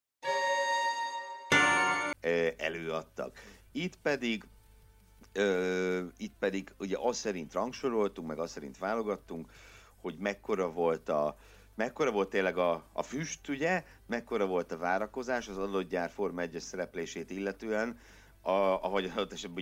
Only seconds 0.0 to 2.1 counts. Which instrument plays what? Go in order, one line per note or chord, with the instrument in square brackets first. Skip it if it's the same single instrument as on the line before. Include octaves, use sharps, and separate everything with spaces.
[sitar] G3 C#5 [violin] A#5
[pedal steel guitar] F#3 A#4 [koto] D4 [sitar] F4 G4 D5 [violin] C#7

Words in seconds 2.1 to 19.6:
előadtak. Itt pedig Ö, itt pedig ugye azt szerint rangsoroltunk, meg azt szerint válogattunk, hogy mekkora volt a, mekkora volt tényleg a, a füst, ugye, mekkora volt a várakozás az adott gyár Forma 1 szereplését illetően, a, ahogy adott esetben